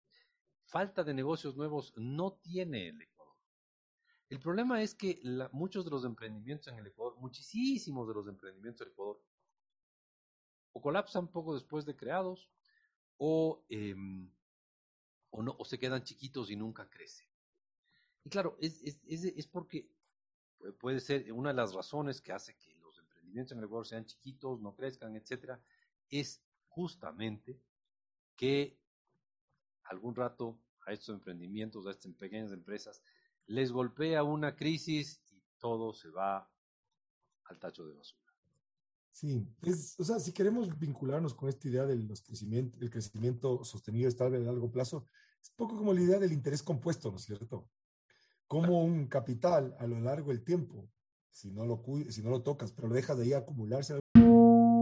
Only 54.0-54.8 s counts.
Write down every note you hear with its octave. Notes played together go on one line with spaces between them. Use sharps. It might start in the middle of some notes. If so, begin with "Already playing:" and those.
A#3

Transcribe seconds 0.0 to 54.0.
Falta de negocios nuevos no tiene el Ecuador. El problema es que muchos de los emprendimientos en el Ecuador, muchísimos de los emprendimientos del Ecuador, o colapsan poco después de creados, o, em, o, no, o se quedan chiquitos y nunca crecen. Y claro, es, es, es, es porque puede ser una de las razones que hace que los emprendimientos en el Ecuador sean chiquitos, no crezcan, etcétera, es justamente que algún rato a estos emprendimientos, a estas pequeñas empresas, les golpea una crisis y todo se va al tacho de basura. Sí, es, o sea, si queremos vincularnos con esta idea del crecimiento, el crecimiento sostenido estable a largo plazo, es poco como la idea del interés compuesto, ¿no es cierto? Como un capital a lo largo del tiempo, si no lo, si no lo tocas, pero lo dejas de ahí acumularse a lo